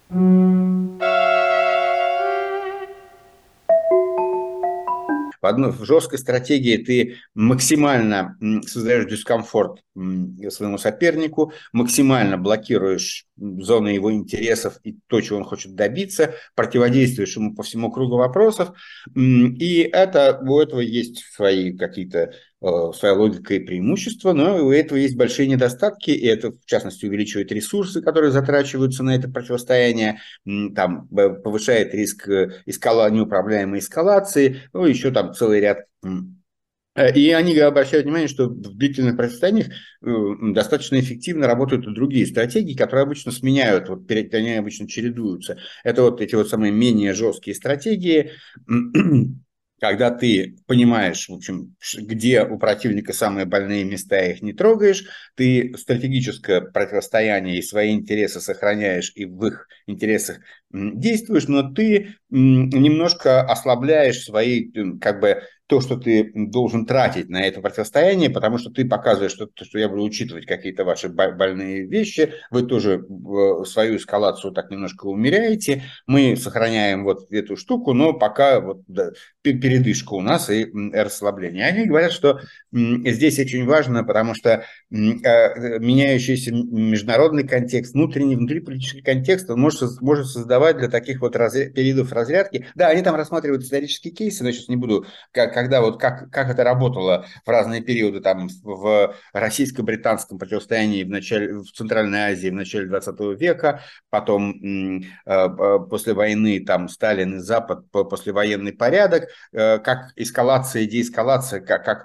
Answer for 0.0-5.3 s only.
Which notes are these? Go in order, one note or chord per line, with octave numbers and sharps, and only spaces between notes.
F#3
F#4 C#5 E5 F5
G4
E5
F#4
A5
A5
F5
B5
D4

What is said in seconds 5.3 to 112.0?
В одной в жесткой стратегии ты максимально создаешь дискомфорт своему сопернику, максимально блокируешь зоны его интересов и то, чего он хочет добиться, противодействуешь ему по всему кругу вопросов. И это, у этого есть свои какие-то Э, логика и преимущества, но у этого есть большие недостатки, и это, в частности, увеличивает ресурсы, которые затрачиваются на это противостояние, там, повышает риск э, эскала... неуправляемой эскалации, ну, еще там целый ряд э, и они обращают внимание, что в длительных противостояниях достаточно эффективно работают и другие стратегии, которые обычно сменяют, вот они обычно чередуются. Это вот эти вот самые менее жесткие стратегии, когда ты понимаешь, в общем, где у противника самые больные места, их не трогаешь, ты стратегическое противостояние и свои интересы сохраняешь и в их интересах действуешь, но ты немножко ослабляешь свои, как бы, то, что ты должен тратить на это противостояние, потому что ты показываешь, что, что я буду учитывать какие-то ваши больные вещи, вы тоже свою эскалацию так немножко умеряете, мы сохраняем вот эту штуку, но пока вот передышка у нас и расслабление. Они говорят, что здесь очень важно, потому что а, меняющийся международный контекст, внутренний, внутриполитический контекст, он может, может создавать для таких вот разря- периодов разрядки. Да, они там рассматривают исторические кейсы, но я сейчас не буду как когда вот как, как это работало в разные периоды, там в российско-британском противостоянии в, начале, в Центральной Азии в начале 20 века, потом э, после войны там Сталин и Запад, послевоенный порядок, э, как эскалация и деэскалация, как, как